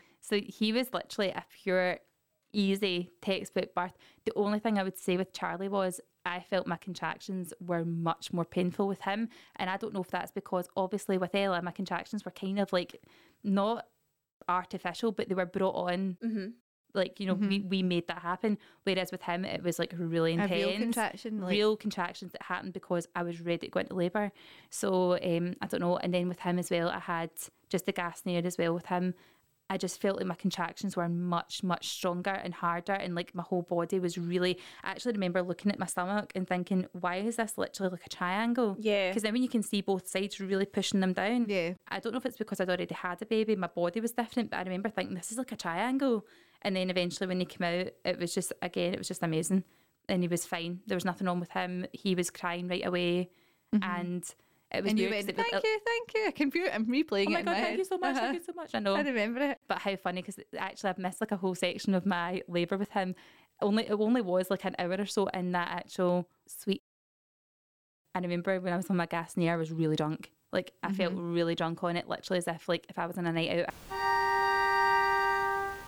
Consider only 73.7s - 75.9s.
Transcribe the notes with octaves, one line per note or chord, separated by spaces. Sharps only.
G4 A#5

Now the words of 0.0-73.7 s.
So he was literally a pure, easy textbook birth. The only thing I would say with Charlie was I felt my contractions were much more painful with him. And I don't know if that's because obviously with Ella, my contractions were kind of like not artificial, but they were brought on. Mm-hmm. Like, you know, we, we made that happen. Whereas with him, it was like really A intense. real contraction, like- real contractions that happened because I was ready to go into labour. So um, I don't know. And then with him as well, I had just the gas near as well with him. I just felt like my contractions were much, much stronger and harder, and like my whole body was really. I actually remember looking at my stomach and thinking, "Why is this literally like a triangle?" Yeah. because then when you can see both sides really pushing them down. Yeah. I don't know if it's because I'd already had a baby, my body was different, but I remember thinking this is like a triangle. And then eventually when he came out, it was just again, it was just amazing. And he was fine. There was nothing wrong with him. He was crying right away. Mm-hmm. And it was and you went, it was- thank you, thank you. I can feel it. I'm replaying Oh it my in god, my thank head. you so much, Uh-huh. thank you so much. I know. I remember it. But how funny because actually I've missed like a whole section of my labour with him. Only it only was like an hour or so in that actual suite. I remember when I was on my gas near, I was really drunk. Like I felt Mm-hmm. really drunk on it, literally as if like if I was on a night out,